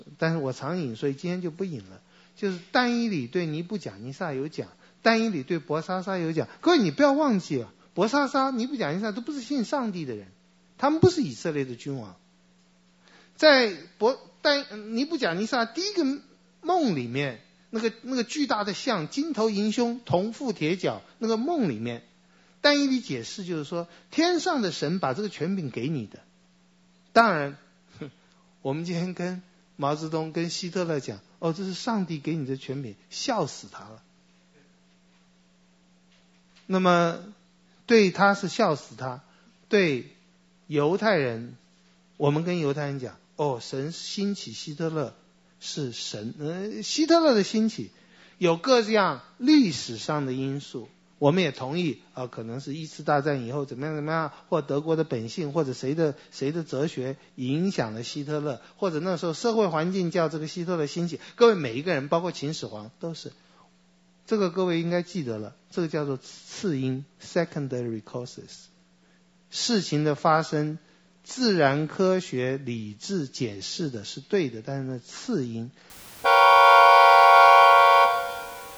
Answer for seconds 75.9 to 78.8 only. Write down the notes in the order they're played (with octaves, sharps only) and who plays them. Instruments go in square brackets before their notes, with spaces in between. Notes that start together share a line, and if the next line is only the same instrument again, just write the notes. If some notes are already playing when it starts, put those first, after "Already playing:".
[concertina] A#4 B4 C#5 F5 G5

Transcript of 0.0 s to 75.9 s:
但是我常引，所以今天就不引了。就是但以理对尼布甲尼撒有讲，但以理对伯沙撒有讲。各位你不要忘记了，伯沙撒、尼布甲尼撒都不是信上帝的人，他们不是以色列的君王。在伯但尼布甲尼撒第一个梦里面，那个那个巨大的像，金头银胸，铜腹铁脚，那个梦里面，但一理解释就是说，天上的神把这个权柄给你的，当然。我们今天跟毛泽东、跟希特勒讲，哦，这是上帝给你的权柄，笑死他了。那么对他是笑死他，对犹太人，我们跟犹太人讲，哦，神兴起希特勒是神，呃，希特勒的兴起有各样历史上的因素，我们也同意啊，可能是一次大战以后怎么样怎么样，或德国的本性，或者谁的谁的哲学影响了希特勒，或者那时候社会环境叫这个希特勒兴起。各位每一个人，包括秦始皇，都是 这个，各位应该记得了，这个叫做次因 （secondary causes）。事情的发生，自然科学理智解释的是对的，但是呢次因